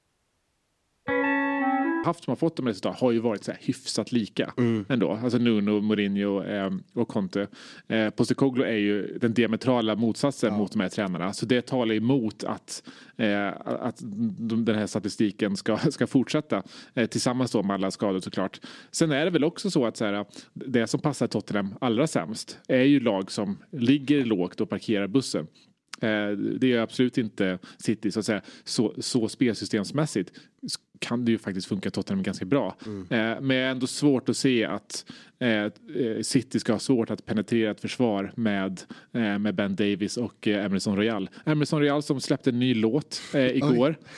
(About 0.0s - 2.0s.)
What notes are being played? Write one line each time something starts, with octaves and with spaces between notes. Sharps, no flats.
C#4 B4
A5
C4
E4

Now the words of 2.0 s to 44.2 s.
haft som har fått de resultat har ju varit så här, hyfsat lika mm. ändå. Alltså Nuno, Mourinho eh, och Conte. Eh, Postecoglou är ju den diametrala motsatsen ja. mot de här tränarna. Så det talar emot att, eh, att de, den här statistiken ska, ska fortsätta. Eh, tillsammans då med alla skador såklart. Sen är det väl också så att så här, det som passar Tottenham allra sämst är ju lag som ligger lågt och parkerar bussen. Eh, det är absolut inte City så att säga. Så, så spelsystemsmässigt kan det ju faktiskt funka Tottenham ganska bra. Mm. Eh, men ändå svårt att se att eh, City ska ha svårt att penetrera ett försvar med, med Ben Davis och Emerson Royal. Emerson Royal som släppte en ny låt igår.